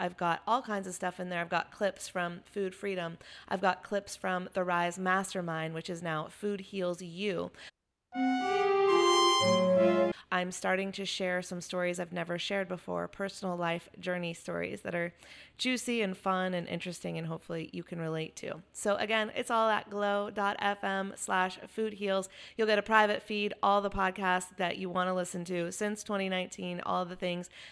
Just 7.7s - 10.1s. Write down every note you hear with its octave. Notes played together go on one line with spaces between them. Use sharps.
C4 F#5
G4 G#4
F4 C6
A2 F#3 C#5
G#3 F4 E5